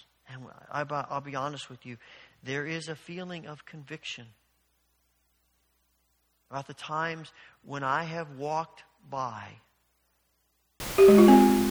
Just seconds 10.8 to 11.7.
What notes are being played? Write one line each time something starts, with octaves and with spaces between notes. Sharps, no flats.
G4
G#3
F4
C4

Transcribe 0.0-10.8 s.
and I'll be honest with you, there is a feeling of conviction about the times when I have walked by